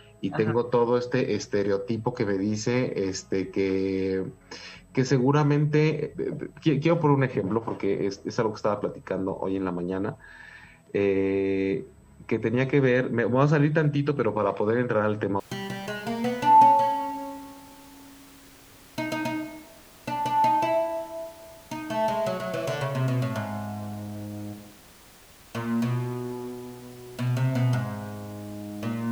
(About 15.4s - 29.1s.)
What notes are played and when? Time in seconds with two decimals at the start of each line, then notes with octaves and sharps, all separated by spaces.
15.51 G3
15.70 G3
15.88 G#3
16.07 A#3
16.24 B3
16.42 D4
16.61 C#4
16.79 C#4
18.98 D#4
19.12 D#4
19.25 D#4
20.07 D4
20.26 D4
20.44 D#4
20.62 E4
21.71 D#4
21.90 A3
22.08 G#3
22.26 F#3
22.40 F#3
22.54 E3
22.67 D3
22.81 C#3
22.95 C3
23.08 B2
23.22 A2
23.36 G#2
25.55 A#2
25.82 B2
27.19 B2
27.37 C3
27.55 B2
27.73 G#2
28.83 A#2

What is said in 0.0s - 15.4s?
y tengo todo este estereotipo que me dice este que, que seguramente, quiero poner un ejemplo porque es, algo que estaba platicando hoy en la mañana, eh, que tenía que ver, me voy a salir tantito, pero para poder entrar al tema